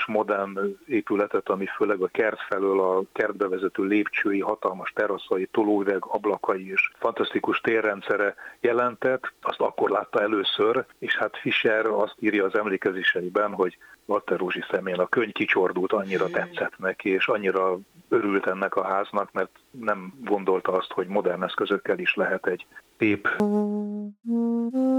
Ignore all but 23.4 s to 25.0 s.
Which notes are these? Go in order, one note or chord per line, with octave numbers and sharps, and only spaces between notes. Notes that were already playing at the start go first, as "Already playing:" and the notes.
Already playing: G#3
A#3
C4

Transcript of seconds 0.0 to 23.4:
modern épületet, ami főleg a kert felől a kertbe vezető lépcsői, hatalmas teraszai, tolóüveg, ablakai és fantasztikus térrendszere jelentett, azt akkor látta először, és hát Fischer azt írja az emlékezéseiben, hogy Walter Rózsi szemén a könyv kicsordult, annyira tetszett neki, és annyira örült ennek a háznak, mert nem gondolta azt, hogy modern eszközökkel is lehet egy szép